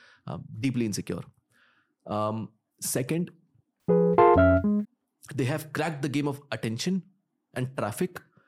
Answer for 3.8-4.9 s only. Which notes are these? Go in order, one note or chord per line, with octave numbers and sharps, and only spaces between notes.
F3 G#4 B4
F4 G#4 A#4 F5 A5 C6
F2 C#4 E5 F6
G#3